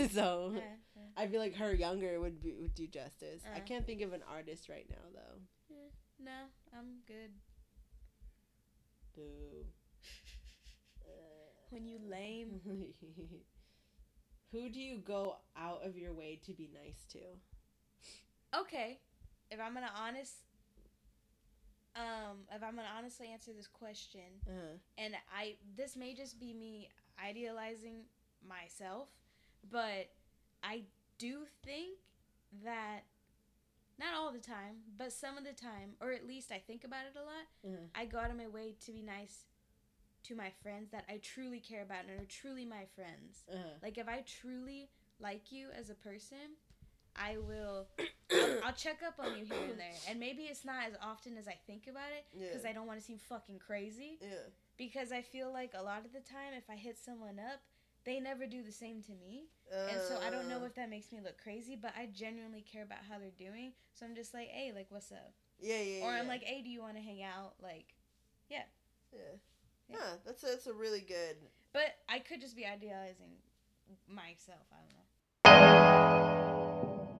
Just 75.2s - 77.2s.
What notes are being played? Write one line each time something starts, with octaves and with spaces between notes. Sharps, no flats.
E2 G2 G#3 D#5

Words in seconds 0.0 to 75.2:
so yeah, yeah. I feel like her younger would be, would do justice. I Uh. can't think of an artist right now though. No, I'm good. Boo. When you lame. Who do you go out of your way to be nice to? Okay, if I'm gonna honest, um, if I'm gonna honestly answer this question, Uh-huh. and I this may just be me idealizing myself, but I do think that not all the time, but some of the time, or at least I think about it a lot. Uh-huh. I go out of my way to be nice to my friends that I truly care about and are truly my friends. Uh-huh. Like if I truly like you as a person, I will. I'll, I'll check up on you here and there, and maybe it's not as often as I think about it because Yeah. I don't want to seem fucking crazy. Yeah. Because I feel like a lot of the time, if I hit someone up, they never do the same to me, and so I don't know Uh, if that makes me look crazy. But I genuinely care about how they're doing, so I'm just like, hey, like, what's up? Yeah, yeah. Or yeah. I'm like, hey, do you want to hang out? Like, yeah. Yeah. Yeah, that's that's a really good. but I could just be idealizing myself. I don't know.